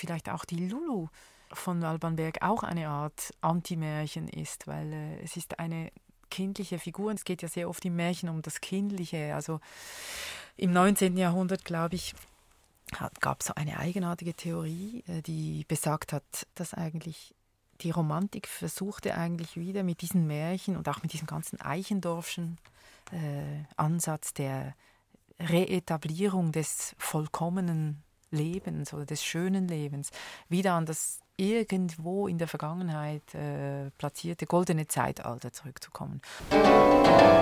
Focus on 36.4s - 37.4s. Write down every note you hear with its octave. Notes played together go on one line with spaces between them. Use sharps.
D3 G3 G#3
C#3 B3 F#4 A4 B4
C4
A#2 E3 F#3 E4 F4
G2 B3 G#4 D5 A5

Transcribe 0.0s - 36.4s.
vielleicht auch die Lulu von Alban Berg auch eine Art Anti-Märchen ist, weil äh, es ist eine kindliche Figur und es geht ja sehr oft im Märchen um das Kindliche. Also im 19. Jahrhundert, glaube ich, gab es so eine eigenartige Theorie, äh, die besagt hat, dass eigentlich die Romantik versuchte eigentlich wieder mit diesen Märchen und auch mit diesem ganzen Eichendorfschen äh, Ansatz der Reetablierung des vollkommenen Lebens oder des schönen Lebens wieder an das irgendwo in der Vergangenheit äh, platzierte goldene Zeitalter zurückzukommen.